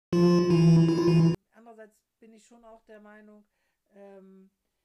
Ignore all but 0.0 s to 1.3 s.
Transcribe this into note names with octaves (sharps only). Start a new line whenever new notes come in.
F3 F4
E3 E4
E4
F4
E3 E4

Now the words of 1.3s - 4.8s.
andererseits bin ich schon auch der Meinung, ähm,